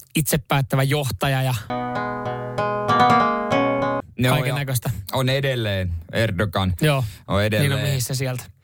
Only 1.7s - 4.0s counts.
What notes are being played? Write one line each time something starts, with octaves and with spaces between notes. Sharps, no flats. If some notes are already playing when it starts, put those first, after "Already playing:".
Already playing: B2 B3 D#4
G#3
B2
G#3
B2 A#3
B3
A#3
G#3
B2 C#4
G#3